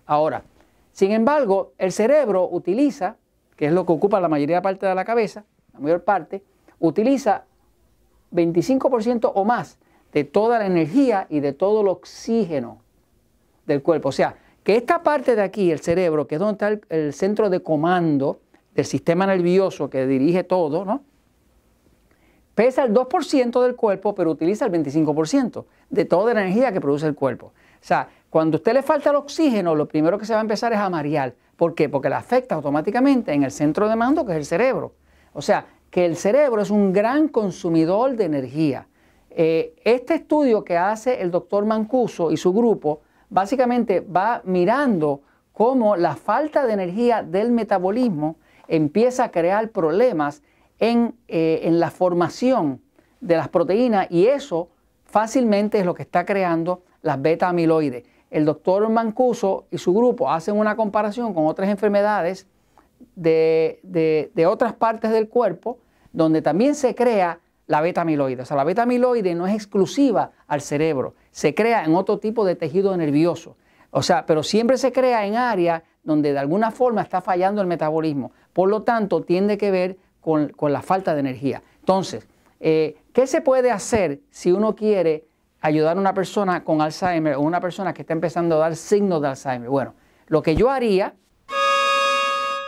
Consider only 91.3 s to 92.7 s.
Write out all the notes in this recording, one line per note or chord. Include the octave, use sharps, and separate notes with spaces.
C#5 D#6